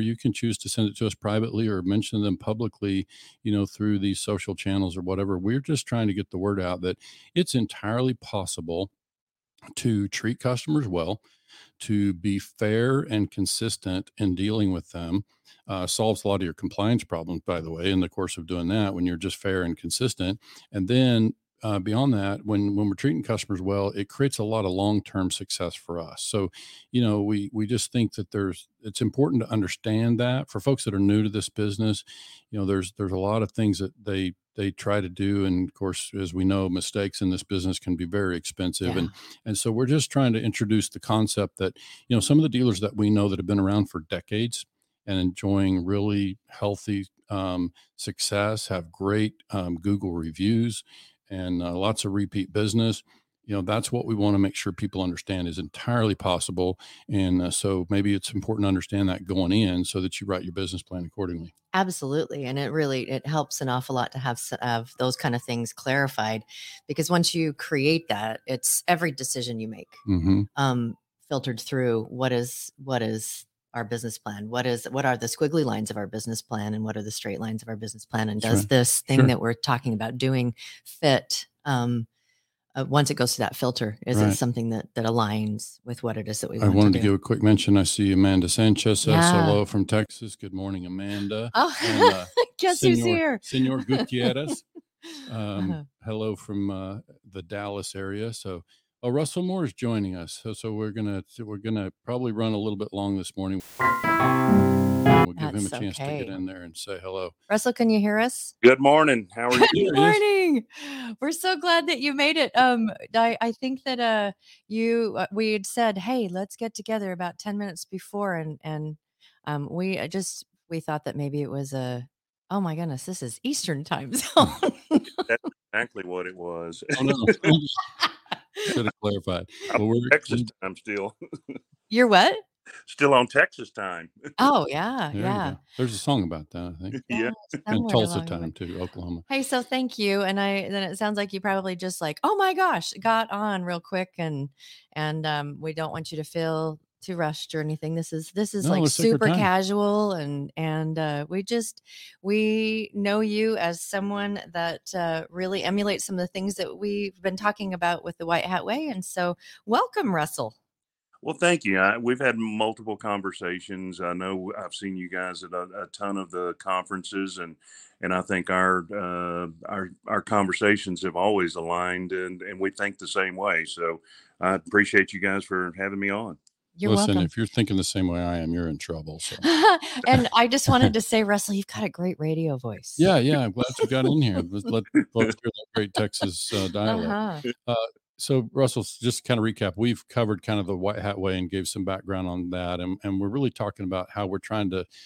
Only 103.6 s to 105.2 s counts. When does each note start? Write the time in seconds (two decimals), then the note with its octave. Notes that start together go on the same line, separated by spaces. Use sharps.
103.79 C6 F6 B6
104.04 E4
104.20 C3 C#6
104.48 G2
105.06 G#1 C#3 E3 G#4 F5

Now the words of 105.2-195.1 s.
We'll give him a That's chance to get in there and say hello. Russell, can you hear us? Good morning. How are you? Good morning. We're so glad that you made it. Um, I, I think that uh, you uh, we had said, hey, let's get together about ten minutes before, and and um, we uh, just we thought that maybe it was a, oh my goodness, this is Eastern time zone. That's exactly what it was. Oh no, should have clarified. But we're Texas time still. You're what? Still on Texas time. Oh yeah, there yeah. There's a song about that, I think. Yeah. And Tulsa along way. time too, Oklahoma. Hey, so thank you. And I then it sounds like you probably just like, oh my gosh, got on real quick and and um we don't want you to feel too rushed or anything. This is this is No, like let's take our super casual and and uh we just we know you as someone that uh really emulates some of the things that we've been talking about with the White Hat Way. And so welcome, Russell. Well, thank you. I, we've had multiple conversations. I know I've seen you guys at a, a ton of the conferences, and and I think our uh, our our conversations have always aligned, and and we think the same way. So I appreciate you guys for having me on. You're Listen, welcome. if you're thinking the same way I am, you're in trouble. So and I just wanted to say, Russell, you've got a great radio voice. yeah, yeah, I'm glad you got in here. Let's let folks hear that great Texas uh, dialect. Uh-huh. So, Russell, just to kind of recap, we've covered kind of the White Hat Way and gave some background on that. And, and we're really talking about how we're trying to